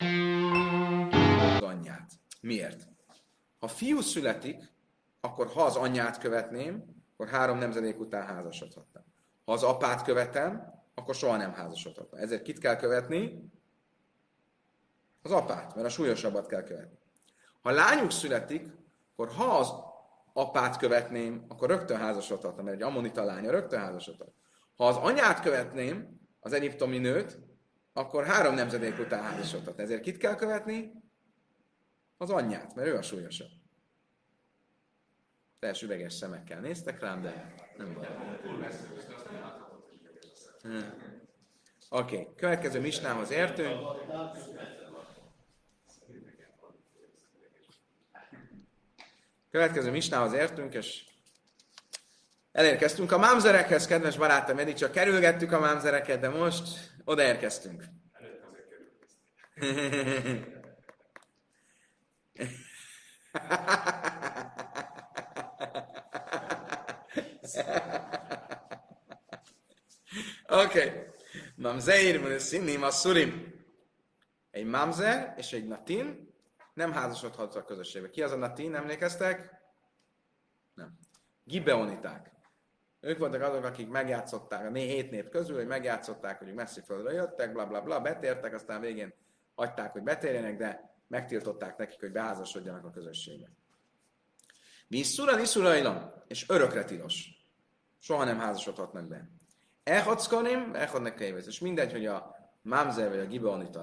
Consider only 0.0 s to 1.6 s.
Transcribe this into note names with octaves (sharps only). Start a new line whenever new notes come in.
F3
C6 E7
G2 B2 E3 G#3
G2 G#3 G4 E5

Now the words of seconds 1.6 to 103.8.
anyját. Miért? Ha fiú születik, akkor ha az anyját követném, akkor három nemzedék után házasodhatnám. Ha az apát követem, akkor soha nem házasodhatna. Ezért kit kell követni? Az apát, mert a súlyosabbat kell követni. Ha lányuk születik, akkor ha az apát követném, akkor rögtön házasodhatna, mert egy ammonita lánya rögtön házasodhat. Ha az anyát követném, az egyiptomi nőt, akkor három nemzedék után házasodhat. Ezért kit kell követni? Az anyját, mert ő a súlyosabb. Teljes üveges szemekkel néztek rám, de nem baj. Oké, okay. következő misnához értünk. Következő misnához értünk, és elérkeztünk a mámzerekhez, kedves barátom, eddig csak kerülgettük a mámzereket, de most odaérkeztünk. Oké. Okay. Mamzeir, színni, szurim. Egy mamzer és egy natin nem házasodhat a közösségbe. Ki az a Natin, emlékeztek? Nem. Gibeoniták. Ők voltak azok, akik megjátszották a hét nép közül, hogy megjátszották, hogy messzi földre jöttek, bla bla bla, betértek, aztán végén hagyták, hogy betérjenek, de megtiltották nekik, hogy beházasodjanak a közösségbe. Visszura, iszurajlam, és örökre tilos. Soha nem házasodhatnak be. Ehadszkanim, ehadnek És mindegy, hogy a mámzer vagy a gibeonita